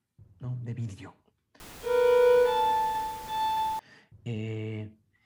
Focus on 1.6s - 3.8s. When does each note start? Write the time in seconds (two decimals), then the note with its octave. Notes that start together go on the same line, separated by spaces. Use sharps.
1.84 A#4 B4
2.47 A5
3.29 A5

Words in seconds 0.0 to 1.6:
¿no? De vidrio.